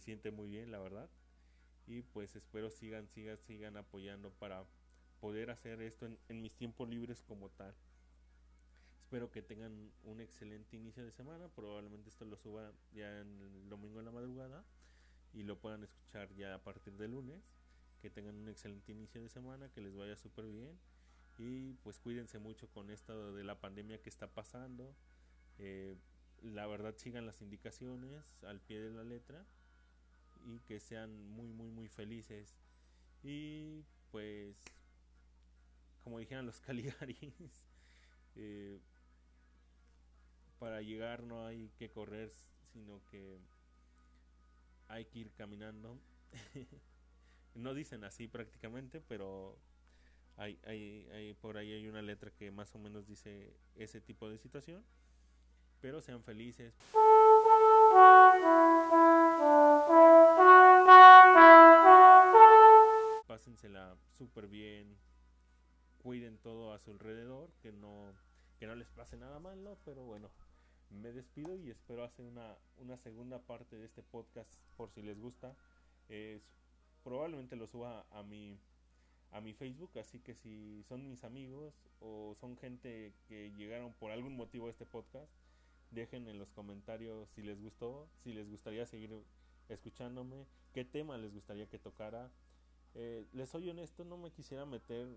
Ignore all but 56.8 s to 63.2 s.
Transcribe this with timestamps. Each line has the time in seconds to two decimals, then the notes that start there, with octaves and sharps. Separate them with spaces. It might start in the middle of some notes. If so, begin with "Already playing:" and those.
56.96 A4
57.44 A4
57.93 F#4
58.43 E4
58.91 E4
59.40 D4
59.89 E4
60.39 F#4
60.87 F#4
61.36 E4
61.85 F#4
62.34 A4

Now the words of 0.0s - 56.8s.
siente muy bien la verdad y pues espero sigan sigan sigan apoyando para poder hacer esto en, mis tiempos libres como tal. Espero que tengan un excelente inicio de semana. Probablemente esto lo suba ya en el domingo en la madrugada y lo puedan escuchar ya a partir de lunes. Que tengan un excelente inicio de semana, que les vaya súper bien. Y pues cuídense mucho con esto de la pandemia que está pasando. Eh, la verdad sigan las indicaciones al pie de la letra y que sean muy muy muy felices. Y pues como dijeron los Caligaris, eh, para llegar no hay que correr, sino que hay que ir caminando. no dicen así prácticamente, pero hay, hay, hay, por ahí hay una letra que más o menos dice ese tipo de situación. Pero sean felices,